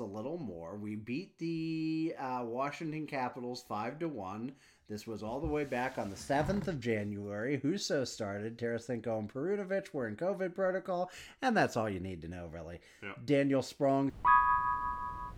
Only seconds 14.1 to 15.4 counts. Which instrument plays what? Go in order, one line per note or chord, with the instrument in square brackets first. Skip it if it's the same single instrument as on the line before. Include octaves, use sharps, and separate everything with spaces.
[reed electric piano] B5 C#6 D#6 G#6